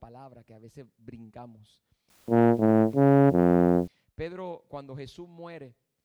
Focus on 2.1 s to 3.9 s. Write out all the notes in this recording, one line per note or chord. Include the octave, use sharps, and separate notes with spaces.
A#2
A2
C#3
F2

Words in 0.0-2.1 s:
palabra que a veces brincamos.